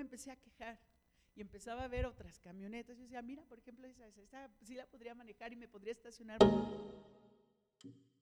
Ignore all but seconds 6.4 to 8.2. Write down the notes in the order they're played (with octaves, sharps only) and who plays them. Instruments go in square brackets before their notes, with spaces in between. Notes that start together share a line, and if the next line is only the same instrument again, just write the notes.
[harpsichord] D#2 G#3 A#4